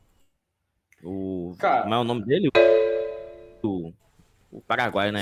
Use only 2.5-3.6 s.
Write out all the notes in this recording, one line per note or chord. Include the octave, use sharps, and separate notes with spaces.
F4 A4 C#5 D5 E5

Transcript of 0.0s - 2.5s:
O. Cara, Como é o nome dele?